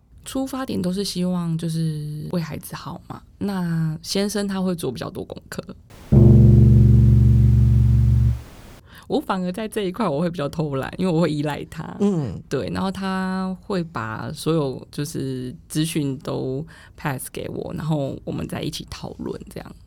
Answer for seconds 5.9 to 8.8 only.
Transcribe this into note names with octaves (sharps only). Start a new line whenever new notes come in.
C#2 A#2